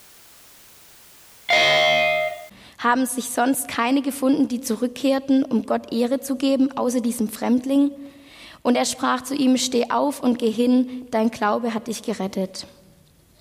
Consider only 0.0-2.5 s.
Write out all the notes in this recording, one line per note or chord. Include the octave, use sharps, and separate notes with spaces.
D#5 F5